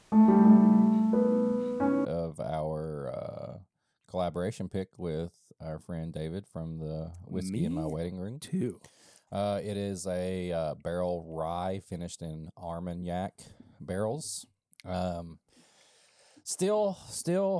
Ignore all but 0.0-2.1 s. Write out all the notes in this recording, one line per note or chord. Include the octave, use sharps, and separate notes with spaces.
A3
G3
A3
B3
C#4